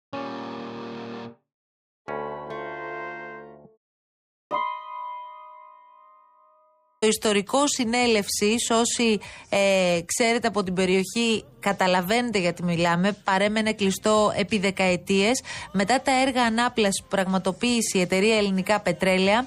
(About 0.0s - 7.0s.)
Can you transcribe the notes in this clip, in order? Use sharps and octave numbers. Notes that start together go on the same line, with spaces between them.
A#2 G3 C#4
D2 A3 C#4 B5
A3 F4 C5 A#5
D#5 B5 C6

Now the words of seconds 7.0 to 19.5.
ιστορικό συνέλευση, όσοι ε, ξέρετε από την περιοχή καταλαβαίνετε γιατί μιλάμε, παρέμενε κλειστό επί δεκαετίες. Μετά τα έργα ανάπλασης που πραγματοποίησε η εταιρεία Ελληνικά Πετρέλαια,